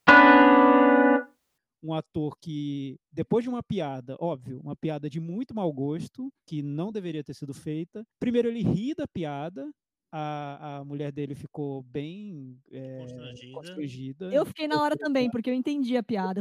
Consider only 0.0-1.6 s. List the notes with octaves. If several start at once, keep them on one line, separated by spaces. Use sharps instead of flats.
B3 C#4 D4 B4